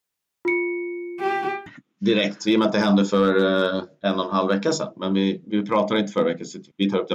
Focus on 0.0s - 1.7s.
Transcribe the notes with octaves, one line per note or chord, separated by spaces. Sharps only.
F4 C#7
G4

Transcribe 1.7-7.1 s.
direkt i och med att det hände för eh, en och en halv vecka sedan. Men vi, vi pratade inte förra veckan så vi tar upp det.